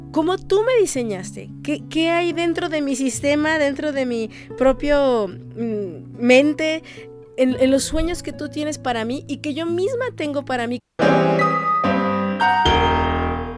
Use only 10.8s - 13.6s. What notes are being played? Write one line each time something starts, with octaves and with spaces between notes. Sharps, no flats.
E3 G3 G#3 C4 C#4
D#6 B6
G2 C4
F#5 A#5 G6
E1 A#4 G7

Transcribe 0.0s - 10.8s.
¿Cómo tú me diseñaste? ¿Qué, ¿Qué, hay dentro de mi sistema, dentro de mi propio mm, mente? en, los sueños que tú tienes para mí y que yo misma tengo para mí,